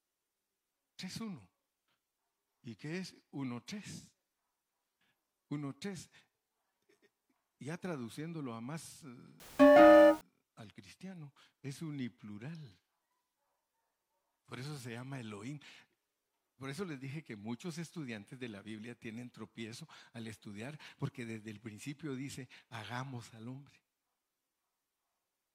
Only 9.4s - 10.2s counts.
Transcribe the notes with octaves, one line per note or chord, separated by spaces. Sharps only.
C#4 D5
G#3 D#4 F5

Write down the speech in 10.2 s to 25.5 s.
al cristiano, es uniplural. Por eso se llama Elohim. Por eso les dije que muchos estudiantes de la Biblia tienen tropiezo al estudiar, porque desde el principio dice, hagamos al hombre.